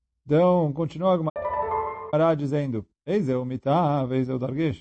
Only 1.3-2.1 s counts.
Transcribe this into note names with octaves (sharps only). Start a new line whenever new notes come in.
D5
B5
A5
A4
C6